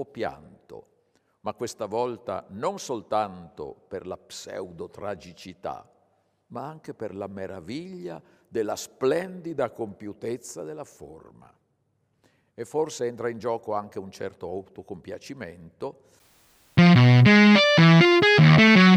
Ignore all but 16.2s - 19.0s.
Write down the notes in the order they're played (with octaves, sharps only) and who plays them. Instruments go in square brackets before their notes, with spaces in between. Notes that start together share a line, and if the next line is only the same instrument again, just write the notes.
[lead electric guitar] F3
B2
G#3
D5
E3
F4
G#4
D#2
A3
F#3